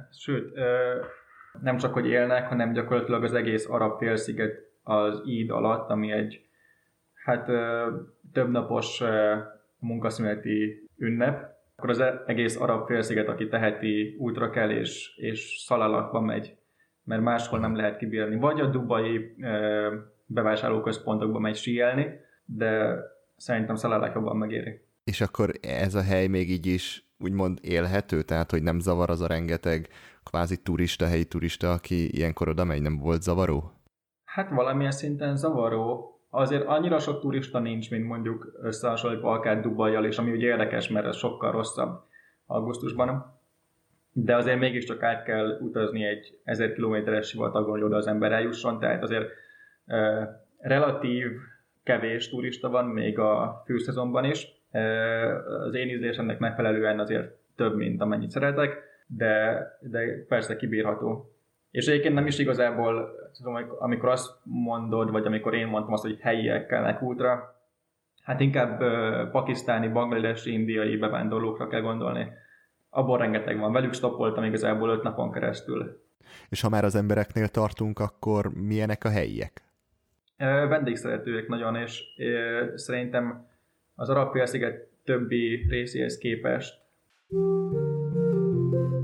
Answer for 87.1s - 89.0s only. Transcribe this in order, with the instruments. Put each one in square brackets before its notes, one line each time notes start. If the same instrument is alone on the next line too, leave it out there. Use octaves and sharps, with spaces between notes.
[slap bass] F3 [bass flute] G4
[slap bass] D3 [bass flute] A#4
[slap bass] F3 [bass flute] A#4
[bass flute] G4
[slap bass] C3 [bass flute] F4
[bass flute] C5